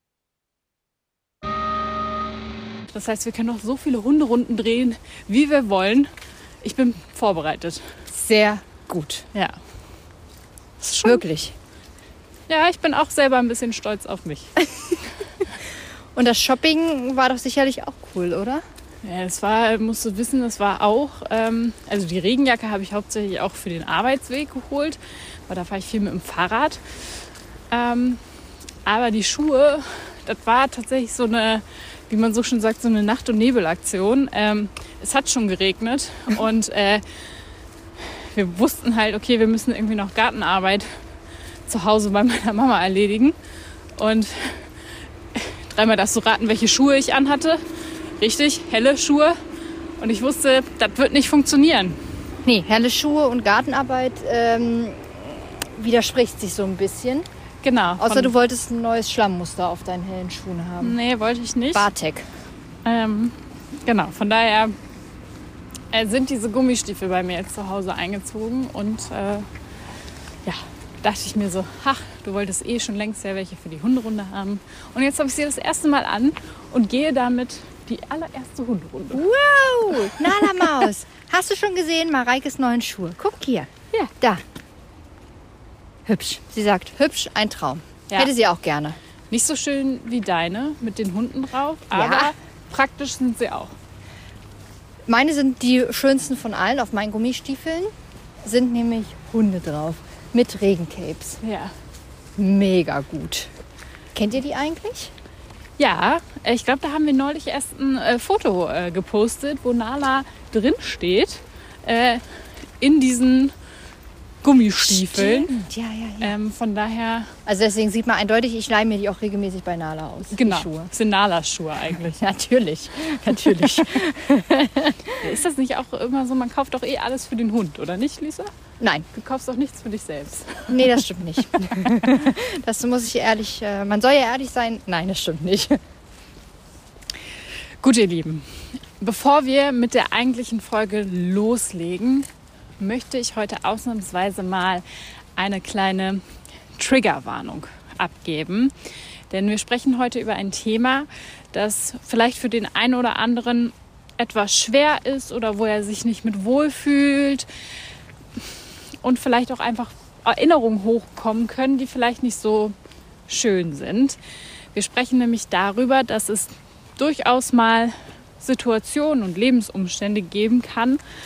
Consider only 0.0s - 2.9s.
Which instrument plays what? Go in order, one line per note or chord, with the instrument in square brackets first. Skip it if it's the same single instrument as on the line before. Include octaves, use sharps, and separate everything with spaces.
[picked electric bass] C#2 [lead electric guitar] A2 G3 [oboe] D#5